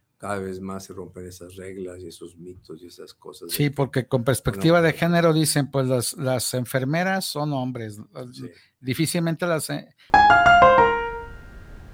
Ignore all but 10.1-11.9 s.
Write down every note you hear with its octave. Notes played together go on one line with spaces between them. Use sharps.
G#5 G#6
F5 F6
F5 F6
C5 C6
A#4 A#5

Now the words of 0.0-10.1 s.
Cada vez más se rompen esas reglas y esos mitos y esas cosas. Sí, que- porque con perspectiva de género dicen, pues las, las enfermeras son hombres. Sí. Difícilmente las, eh,